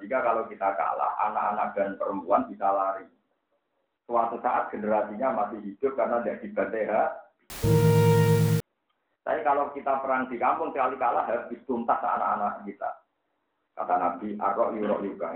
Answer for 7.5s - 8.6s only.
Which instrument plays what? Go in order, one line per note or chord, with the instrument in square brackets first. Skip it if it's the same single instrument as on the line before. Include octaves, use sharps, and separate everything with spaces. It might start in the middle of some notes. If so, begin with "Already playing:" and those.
[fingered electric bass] A2 D#3 E3 [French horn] A#4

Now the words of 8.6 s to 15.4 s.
Tapi kalau kita perang di kampung sekali kalah habis tuntas anak-anak kita. Kata Nabi, Arok yurok juga.